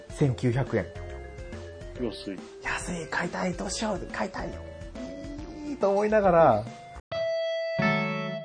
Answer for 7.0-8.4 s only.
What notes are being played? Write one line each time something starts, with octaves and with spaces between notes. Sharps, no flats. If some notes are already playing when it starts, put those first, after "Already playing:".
E5
D#3 F#3 G#3 A3 A4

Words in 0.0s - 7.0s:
1900円。安い。安い、買いたい、どうしよう、買いたい。いいと思いながら、